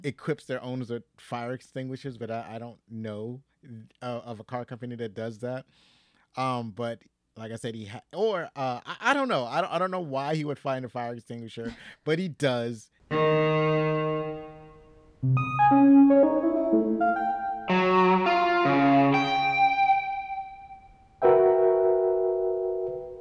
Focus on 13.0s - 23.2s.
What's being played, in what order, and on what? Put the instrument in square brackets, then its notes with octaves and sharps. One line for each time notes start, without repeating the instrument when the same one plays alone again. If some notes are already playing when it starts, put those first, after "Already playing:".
[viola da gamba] D#3
[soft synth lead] C3
D#6
G#5
C#4
C#5
D#4
E4
E4
A3
F5
G5
[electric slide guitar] F#3
F4
C#3
G5
[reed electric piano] F#4 A#4 B4 E5 G5